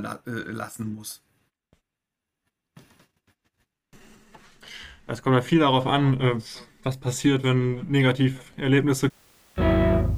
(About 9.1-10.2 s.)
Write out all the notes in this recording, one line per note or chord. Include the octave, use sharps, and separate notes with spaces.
G#1 E2 F#3 A#3 E4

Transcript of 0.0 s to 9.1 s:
la äh, lassen muss. Es kommt ja viel darauf an, äh, was passiert, wenn Negativerlebnisse